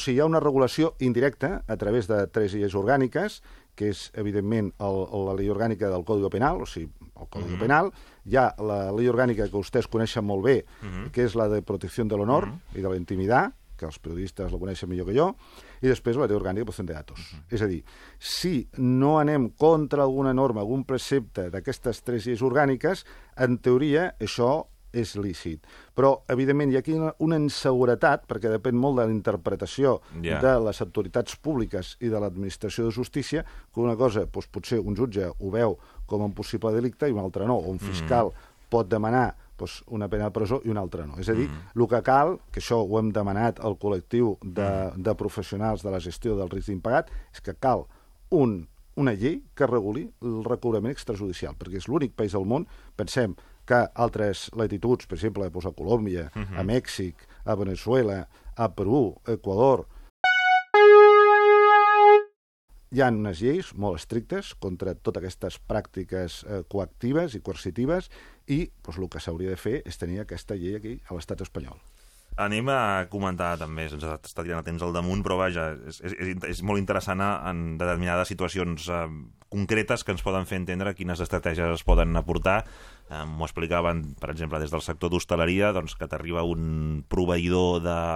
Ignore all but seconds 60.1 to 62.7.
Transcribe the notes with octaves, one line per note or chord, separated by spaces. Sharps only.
F#5
G#4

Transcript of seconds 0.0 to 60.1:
O sigui, hi ha una regulació indirecta a través de tres lleis orgàniques, que és, evidentment, el, la llei orgànica del Codi Penal, o sigui, el Codi uh -huh. Penal, hi ha la llei orgànica que vostès coneixen molt bé, uh -huh. que és la de protecció de l'honor uh -huh. i de la intimitat, que els periodistes la coneixen millor que jo, i després la llei orgànica de protecció de datos. Uh -huh. És a dir, si no anem contra alguna norma, algun precepte d'aquestes tres lleis orgàniques, en teoria això és lícit. Però, evidentment, hi ha aquí una, una inseguretat, perquè depèn molt de la interpretació yeah. de les autoritats públiques i de l'administració de justícia, que una cosa, doncs, potser un jutge ho veu com un possible delicte i una altra no, o un fiscal mm. pot demanar doncs, una pena de presó i una altra no. És a dir, mm. el que cal, que això ho hem demanat al col·lectiu de, mm. de professionals de la gestió del risc d'impagat, és que cal un, una llei que reguli el recobrament extrajudicial, perquè és l'únic país del món, pensem, que altres latituds, per exemple, a Colòmbia, uh -huh. a Mèxic, a Venezuela, a Perú, a Equador,